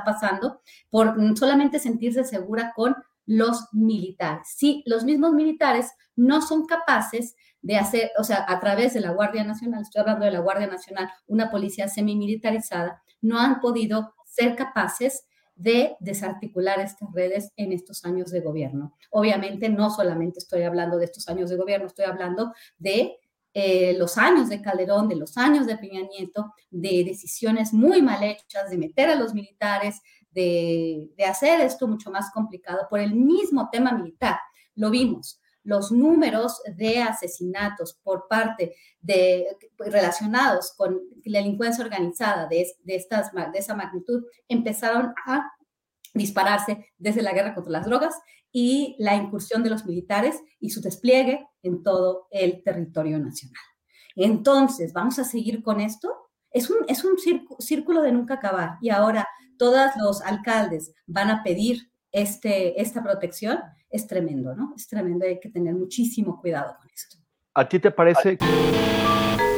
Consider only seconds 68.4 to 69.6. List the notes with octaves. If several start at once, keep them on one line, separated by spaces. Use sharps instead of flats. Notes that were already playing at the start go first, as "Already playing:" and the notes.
D#3 F3 C4 A4 A#4
G#2 E4
D6
G#4 B4 A#5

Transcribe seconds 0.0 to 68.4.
pasando por solamente sentirse segura con los militares. Sí, los mismos militares no son capaces de hacer, o sea, a través de la Guardia Nacional, estoy hablando de la Guardia Nacional, una policía semimilitarizada, no han podido ser capaces de desarticular estas redes en estos años de gobierno. Obviamente no solamente estoy hablando de estos años de gobierno, estoy hablando de eh, los años de Calderón, de los años de Peña Nieto, de decisiones muy mal hechas, de meter a los militares, de, hacer esto mucho más complicado por el mismo tema militar. Lo vimos los números de asesinatos por parte de relacionados con la delincuencia organizada de, estas, de esa magnitud empezaron a dispararse desde la guerra contra las drogas y la incursión de los militares y su despliegue en todo el territorio nacional. Entonces, ¿vamos a seguir con esto? Es un, es un círculo de nunca acabar. Y ahora todos los alcaldes van a pedir este, esta protección, es tremendo, ¿no? Es tremendo, hay que tener muchísimo cuidado con esto. ¿A ti te parece